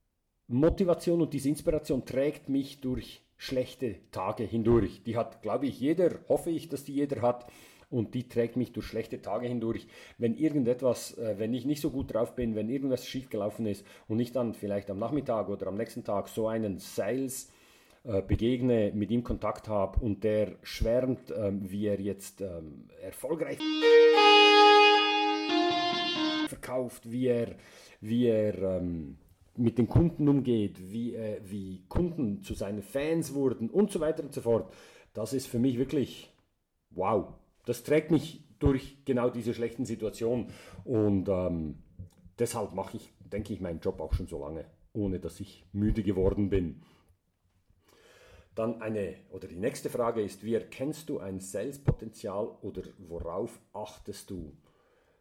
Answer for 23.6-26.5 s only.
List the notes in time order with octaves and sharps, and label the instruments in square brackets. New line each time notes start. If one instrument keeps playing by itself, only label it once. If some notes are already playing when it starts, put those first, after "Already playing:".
Already playing: [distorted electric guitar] D#4
[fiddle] A#4
G#4
[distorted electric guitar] F4
F4
F4
D#4